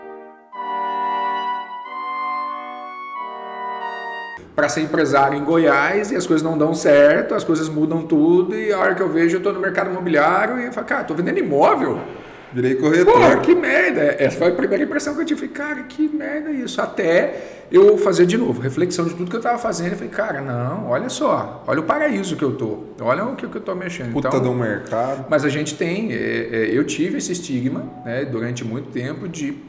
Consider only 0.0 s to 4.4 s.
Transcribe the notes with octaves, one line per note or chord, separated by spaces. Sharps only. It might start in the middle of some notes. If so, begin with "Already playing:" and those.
Already playing: A#3 D#4 G4
G3 A#3 D4 F#4 B5
B3 D4 F#4 C6
C#6
G3 A#3 D#4 F#4 B5
A#5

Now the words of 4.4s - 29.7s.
para ser empresário em Goiás e as coisas não dão certo, as coisas mudam tudo e a hora que eu vejo eu estou no mercado imobiliário e eu falo, cara, estou vendendo imóvel. Virei corretor. Pô, que merda. Essa foi a primeira impressão que eu tive. Cara, que merda isso. Até eu fazer de novo, reflexão de tudo que eu estava fazendo. Eu falei, cara, não, olha só. Olha o paraíso que eu tô. Olha o que, que eu tô mexendo. Puta então, do mercado. Mas a gente tem, é, é, eu tive esse estigma né, durante muito tempo de